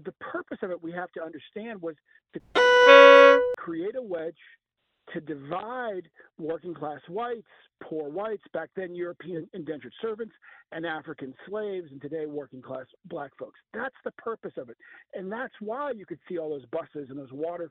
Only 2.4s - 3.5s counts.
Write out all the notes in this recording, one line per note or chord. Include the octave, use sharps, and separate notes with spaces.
B4
C#4